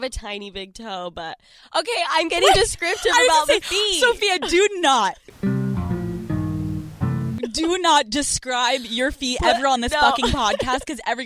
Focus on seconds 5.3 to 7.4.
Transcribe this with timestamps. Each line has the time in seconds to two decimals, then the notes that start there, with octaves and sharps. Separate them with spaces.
5.43 C3 G3
5.74 A#1 F2
5.89 A#1 A2 F3
6.30 A#1 G2 D#3
7.01 F#2 C3 E3 A3